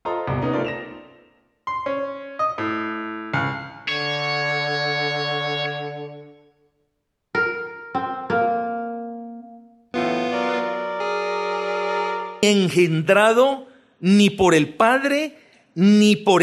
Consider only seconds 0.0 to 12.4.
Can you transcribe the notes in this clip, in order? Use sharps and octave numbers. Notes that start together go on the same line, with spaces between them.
F4 A4 C5 D#5 A#5 C6
C2 B2
B3 C#4 D#4 D#5
A3 C4 F4 A#4 D5
A#6 E7 F7
C6
C#4
D#5
A2
C#2
D3 C#5
A#4
C4
A#3
F#2 A2 E3 B3 F4
F#3 A#4 D5
G#4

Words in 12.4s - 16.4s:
engendrado ni por el Padre ni por